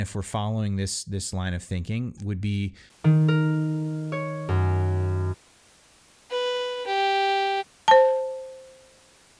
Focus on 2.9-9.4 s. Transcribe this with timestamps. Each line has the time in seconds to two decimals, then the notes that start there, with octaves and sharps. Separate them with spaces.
3.04 D#3
3.28 A#4
4.12 C#5
4.49 F#2
6.31 B4
6.87 G4
7.88 C5 A5